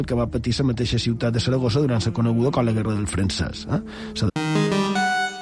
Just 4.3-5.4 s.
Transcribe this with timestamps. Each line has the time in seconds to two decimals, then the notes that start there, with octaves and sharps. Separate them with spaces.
4.36 D#3
4.55 G#3
4.72 G3
4.95 F#5